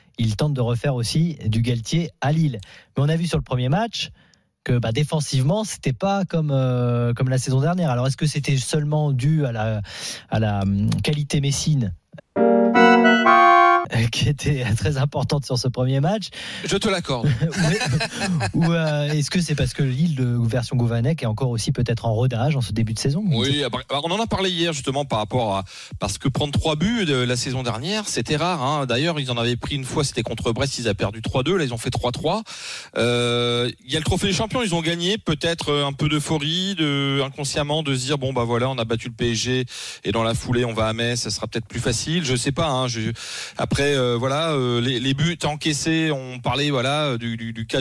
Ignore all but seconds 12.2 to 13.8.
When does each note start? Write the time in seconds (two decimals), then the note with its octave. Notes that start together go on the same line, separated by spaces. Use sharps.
12.36 G3 A#3 G#4
12.75 F#3 A#3 B3 F#5 B5 E6
13.04 E5 F#6
13.26 F4 G5 C6 C#6 D#6 F6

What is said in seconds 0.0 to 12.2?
il tente de refaire aussi du Galtier à Lille. Mais on a vu sur le premier match, que bah, défensivement c'était pas comme euh, comme la saison dernière. Alors est-ce que c'était seulement dû à la à la hum, qualité Messine